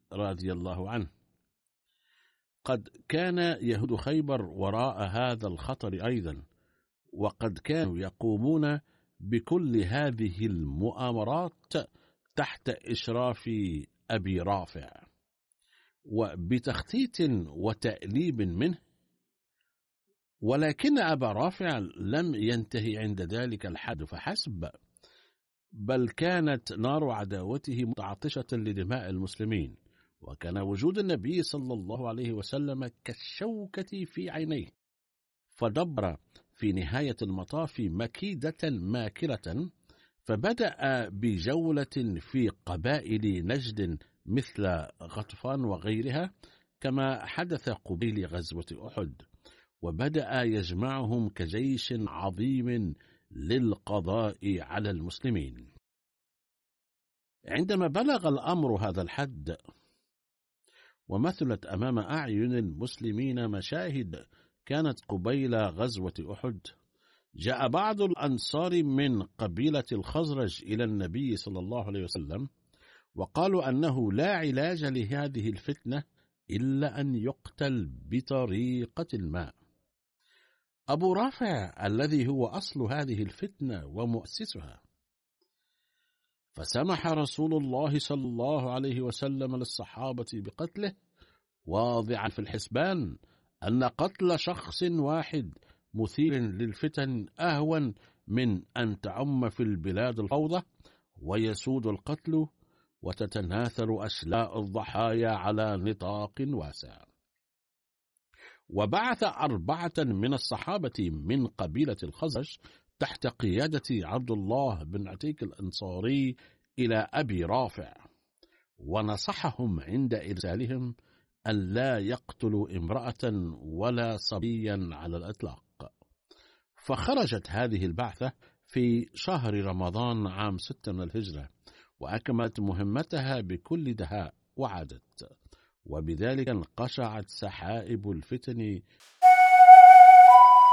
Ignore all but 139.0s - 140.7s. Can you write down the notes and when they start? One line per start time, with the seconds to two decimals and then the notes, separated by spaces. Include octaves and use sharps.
139.23 F#5
140.30 B5